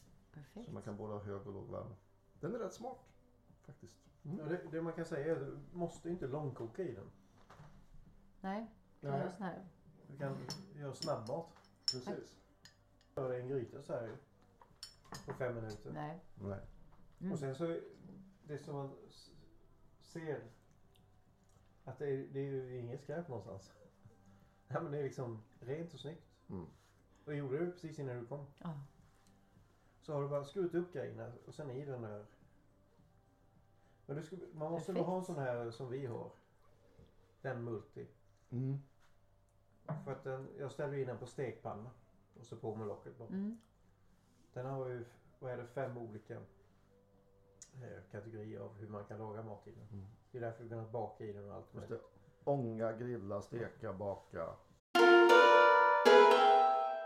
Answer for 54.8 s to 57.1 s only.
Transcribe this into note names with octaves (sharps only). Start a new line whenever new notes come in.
F4 A#4
A#4 B4 D5
G#4 A#4 B4 E5
E5 G5